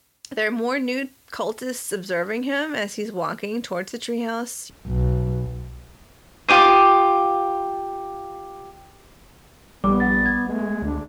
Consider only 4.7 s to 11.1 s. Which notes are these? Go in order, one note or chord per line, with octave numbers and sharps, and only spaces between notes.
B1
F4 G4 D6 D#6
A#1 G3 B3 D6
F#5 A6
G#6
G#3 A3
D2 D4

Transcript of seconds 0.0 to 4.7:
there are more nude cultists observing him as he's walking towards the treehouse.